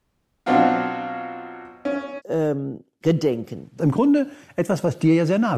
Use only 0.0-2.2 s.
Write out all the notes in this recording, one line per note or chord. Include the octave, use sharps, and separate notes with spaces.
B2 F#3 C4 D4 F4 F#4
C#4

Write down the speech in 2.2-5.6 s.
ähm, gedenken. Im Grunde etwas, was dir ja sehr nah